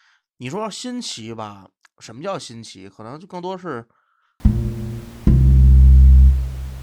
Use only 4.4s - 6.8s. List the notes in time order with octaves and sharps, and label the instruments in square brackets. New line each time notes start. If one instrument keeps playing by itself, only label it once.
[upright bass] A#2
C2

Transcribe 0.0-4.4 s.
你说新奇吧，什么叫新奇？可能就更多是